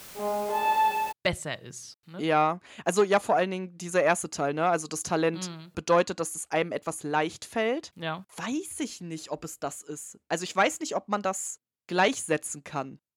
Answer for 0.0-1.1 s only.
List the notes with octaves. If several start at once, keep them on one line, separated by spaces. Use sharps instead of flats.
G#3
A5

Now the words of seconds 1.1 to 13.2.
besser ist. Ne? Ja, also ja, vor allen Dingen dieser erste Teil, ne? Also das Talent mhm. bedeutet, dass es einem etwas leicht fällt. Ja. Weiß ich nicht, ob es das ist. Also ich weiß nicht, ob man das gleichsetzen kann.